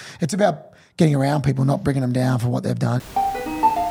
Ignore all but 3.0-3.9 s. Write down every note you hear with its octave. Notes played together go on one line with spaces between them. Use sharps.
G5
B4
D#4
A5
F5